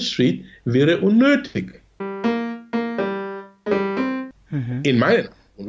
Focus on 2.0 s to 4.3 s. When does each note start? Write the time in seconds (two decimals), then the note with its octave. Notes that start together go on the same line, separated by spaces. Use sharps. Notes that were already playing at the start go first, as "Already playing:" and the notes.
Already playing: G3
2.24 A#3
2.73 A#3
2.98 G3
3.66 G#3
3.71 G3
3.97 C4